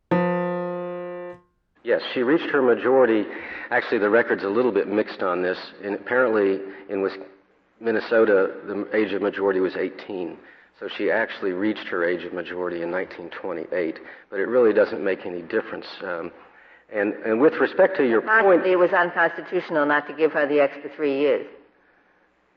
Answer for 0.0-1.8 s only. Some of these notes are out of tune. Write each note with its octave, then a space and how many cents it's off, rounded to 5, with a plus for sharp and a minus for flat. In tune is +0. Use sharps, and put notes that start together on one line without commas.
F3 +20 B4 +0